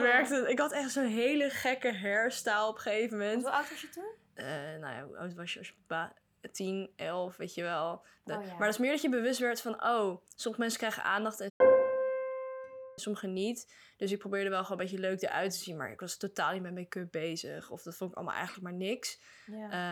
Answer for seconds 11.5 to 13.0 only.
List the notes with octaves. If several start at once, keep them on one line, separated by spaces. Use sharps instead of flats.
C5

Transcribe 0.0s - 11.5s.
werkte. Ik had echt zo'n hele gekke hairstyle op een gegeven moment. Hoe oud was je toen? Eh, nou ja, hoe oud was je als je ba- 10, 11, weet je wel. De- Oh ja. Maar dat is meer dat je bewust werd van, oh, sommige mensen krijgen aandacht en